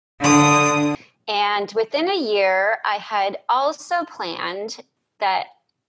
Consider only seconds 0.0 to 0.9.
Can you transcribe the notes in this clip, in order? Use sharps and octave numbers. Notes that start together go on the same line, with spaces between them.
D3 D#6